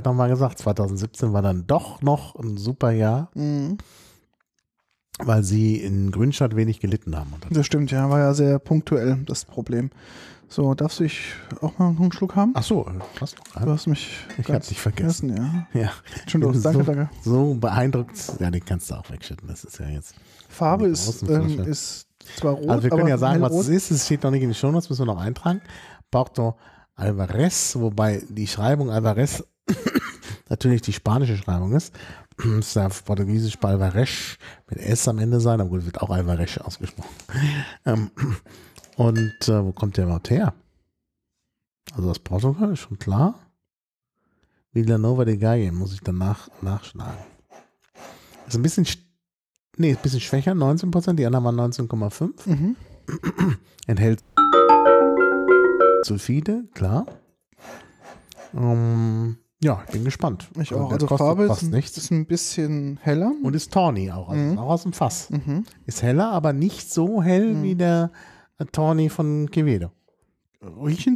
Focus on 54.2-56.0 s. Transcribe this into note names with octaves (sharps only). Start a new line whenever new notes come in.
D4 E6
F4 A#4 C#5 D#6
D4 A5
F4 A#4 C#5
C#4
F#4 B4
C#4
F#4 B4
F4
A#4 C#5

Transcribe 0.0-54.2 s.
nochmal gesagt, 2017 war dann doch noch ein super Jahr, Mhm. weil sie in Grünstadt wenig gelitten haben. Das stimmt, ja. War ja sehr punktuell das Problem. So, darfst du ich auch mal einen Schluck haben? Ach so, hast du Du gerade? hast mich Ich hab dich vergessen. ja. Ja. Schon los. Danke, so, danke. So beeindruckt. Ja, den kannst du auch wegschütten. Das ist ja jetzt. Farbe ist, ähm, ist zwar rot, Also wir können aber ja sagen, was es ist. Es steht noch nicht in den Shownotes, müssen wir noch eintragen. Porto Alvarez, wobei die Schreibung Alvarez natürlich die spanische Schreibung ist. Es darf portugiesisch bei Alvarez mit S am Ende sein, aber gut, wird auch Alvarez ausgesprochen. Ähm, Und äh, wo kommt der überhaupt her? Also aus Portugal, ist schon klar. Villanova de Gaia muss ich danach nachschlagen. Ist ein bisschen, sch- nee, ein bisschen schwächer, 19%, die anderen waren 19,5. Mhm. Enthält